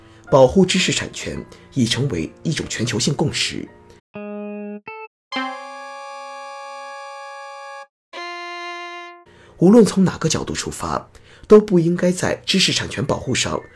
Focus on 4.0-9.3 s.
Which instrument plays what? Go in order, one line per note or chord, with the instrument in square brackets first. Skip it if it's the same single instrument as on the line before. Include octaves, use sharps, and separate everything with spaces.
[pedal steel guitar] G#3
A4
[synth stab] C4 C6 [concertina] C#5 G#5 D6
[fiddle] F4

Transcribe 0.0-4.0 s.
保护知识产权已成为一种全球性共识，